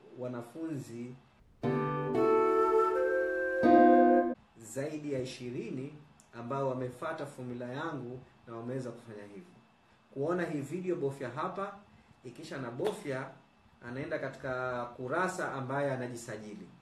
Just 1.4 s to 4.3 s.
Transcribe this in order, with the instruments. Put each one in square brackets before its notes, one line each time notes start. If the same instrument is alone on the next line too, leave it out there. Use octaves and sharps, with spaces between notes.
[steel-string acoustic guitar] D3 B3 [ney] G4
[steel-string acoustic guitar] E4 F#4 [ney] A4
[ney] C5
[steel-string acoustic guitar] B3 D#4 F4